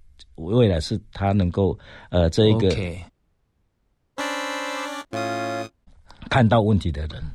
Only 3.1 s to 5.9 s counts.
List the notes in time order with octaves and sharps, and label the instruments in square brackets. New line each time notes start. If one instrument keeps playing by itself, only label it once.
[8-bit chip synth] C#4 D4 D5 [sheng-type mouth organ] C5 B5 E6
[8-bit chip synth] A2 D#6 [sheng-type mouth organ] C#4 F4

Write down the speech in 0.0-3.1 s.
未来是他能够呃这一个